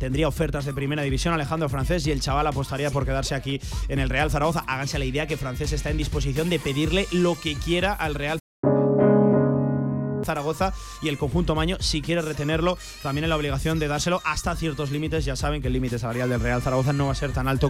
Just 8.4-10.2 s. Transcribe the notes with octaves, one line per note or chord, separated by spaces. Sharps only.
C#3 G#3 B3 D4
C#3 G#3 B3 D4
C#3 G#3 B3 D4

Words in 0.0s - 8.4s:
Tendría ofertas de primera división Alejandro Francés y el chaval apostaría por quedarse aquí en el Real Zaragoza. Háganse la idea que Francés está en disposición de pedirle lo que quiera al Real